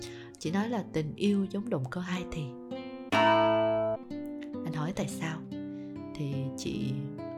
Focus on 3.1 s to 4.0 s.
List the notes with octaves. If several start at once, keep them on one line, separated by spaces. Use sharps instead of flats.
A2 E4 A#5